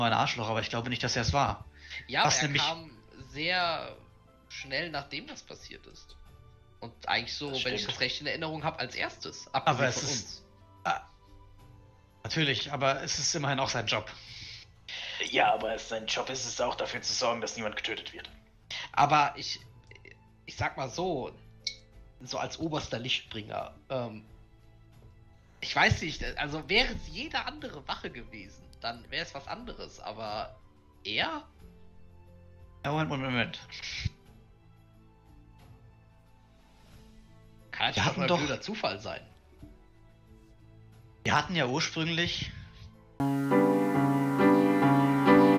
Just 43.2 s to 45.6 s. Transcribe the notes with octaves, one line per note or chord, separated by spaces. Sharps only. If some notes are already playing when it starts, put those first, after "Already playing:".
Already playing: C#3
G3 B3 D4
C#3
G3 B3 D4
C#3
G3 B3 D4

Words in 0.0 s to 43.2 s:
ein Arschloch, aber ich glaube nicht, dass er es war. Ja, Was aber er nämlich- kam sehr schnell nachdem das passiert ist. Und eigentlich so, Das wenn ich das recht in Erinnerung habe, als erstes. Aber Abgesehen es von ist- uns. Ah, natürlich, aber es ist immerhin auch sein Job. Ja, aber sein Job ist es auch dafür zu sorgen, dass niemand getötet wird. Aber ich, ich sag mal so, so als oberster Lichtbringer, ähm, ich weiß nicht, also wäre es jede andere Wache gewesen, dann wäre es was anderes, aber er? Ja, Moment, Moment, Moment. Kann natürlich mal ein doch- blöder Zufall sein. Wir hatten ja ursprünglich,